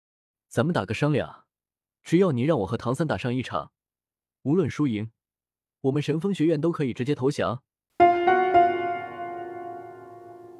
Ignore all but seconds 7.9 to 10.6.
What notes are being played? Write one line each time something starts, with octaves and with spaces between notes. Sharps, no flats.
F4 F5
F#4 F#5
F4 F5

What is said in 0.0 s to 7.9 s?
咱们打个商量，只要你让我和唐三打上一场，无论输赢，我们神风学院都可以直接投降，